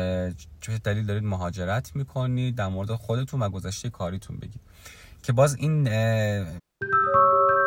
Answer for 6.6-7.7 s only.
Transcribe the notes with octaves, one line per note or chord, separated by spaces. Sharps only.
G4 G6
E6
C#5 D#6
C#6 E6
G4
G6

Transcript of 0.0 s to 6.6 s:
چه دلیل دارید مهاجرت می‌کنید؟ در مورد خودتون و گذشته کاریتون بگید. که باز این